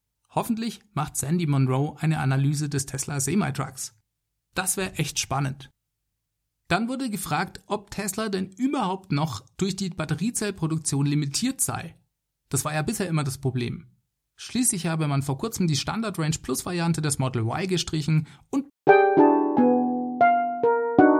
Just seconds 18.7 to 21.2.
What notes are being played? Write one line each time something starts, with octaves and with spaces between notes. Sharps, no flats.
G4 G#4 D5 G5
D4 E4 F#4 G#4 A5
B3 G#5
F5
A#4
D4 D#4 F#4 F#5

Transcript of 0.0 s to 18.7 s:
Hoffentlich macht Sandy Monroe eine Analyse des Tesla Semi-Trucks. Das wäre echt spannend. Dann wurde gefragt, ob Tesla denn überhaupt noch durch die Batteriezellproduktion limitiert sei. Das war ja bisher immer das Problem. Schließlich habe man vor kurzem die Standard Range Plus Variante des Model Y gestrichen und